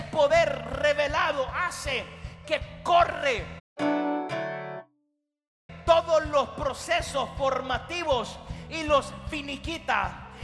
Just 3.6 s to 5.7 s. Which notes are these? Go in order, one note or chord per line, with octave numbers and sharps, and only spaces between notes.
F#3 B3 D4 E4 A4
D3 F#3 A3 E4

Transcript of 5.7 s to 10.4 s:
todos los procesos formativos y los finiquita.